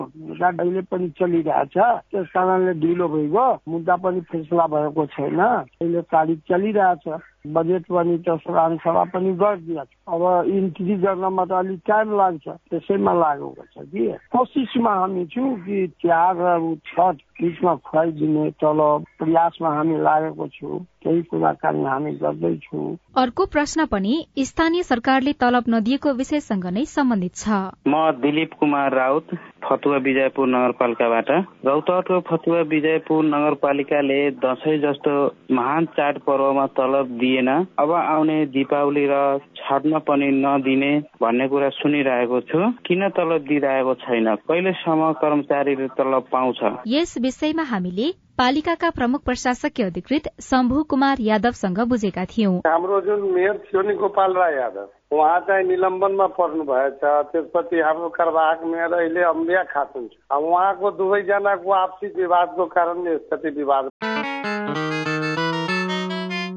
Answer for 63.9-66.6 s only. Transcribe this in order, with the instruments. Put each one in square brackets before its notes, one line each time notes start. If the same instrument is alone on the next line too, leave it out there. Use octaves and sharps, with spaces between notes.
[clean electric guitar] A3 [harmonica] B4
[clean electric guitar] D4
[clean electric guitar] C#4 [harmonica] A#4
[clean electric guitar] G#3 [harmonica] A4
[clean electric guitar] D3
[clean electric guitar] D#3 [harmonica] G4
[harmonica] G#4
[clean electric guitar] D#3 [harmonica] A4
[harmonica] A4
[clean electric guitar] E3 [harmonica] B4
[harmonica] A#4
[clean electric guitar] F#3 [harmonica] A4
[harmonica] D#4
E4
F4